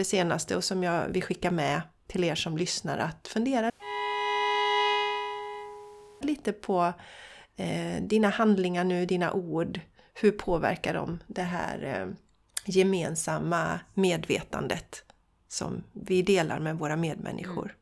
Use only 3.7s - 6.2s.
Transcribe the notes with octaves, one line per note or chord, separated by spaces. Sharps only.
G#4 B5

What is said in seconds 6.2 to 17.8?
lite på eh, dina handlingar nu, dina ord, hur påverkar de det här eh, gemensamma medvetandet som vi delar med våra medmänniskor?